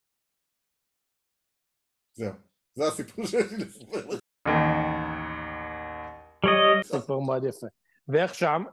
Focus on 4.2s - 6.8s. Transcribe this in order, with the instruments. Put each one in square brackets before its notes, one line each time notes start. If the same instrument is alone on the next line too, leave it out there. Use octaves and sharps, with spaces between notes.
[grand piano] A1 D#2 D#3
[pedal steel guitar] G3 C#5 D#5